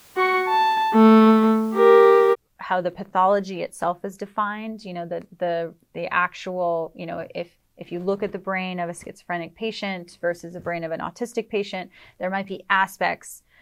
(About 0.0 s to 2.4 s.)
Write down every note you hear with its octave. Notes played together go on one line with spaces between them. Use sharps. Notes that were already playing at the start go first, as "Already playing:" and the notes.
F#4 C#6
A5
A3
G4 A#4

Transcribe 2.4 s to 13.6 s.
how the pathology itself is defined. You know, the the the actual, you know, if if you look at the brain of a schizophrenic patient versus the brain of an autistic patient, there might be aspects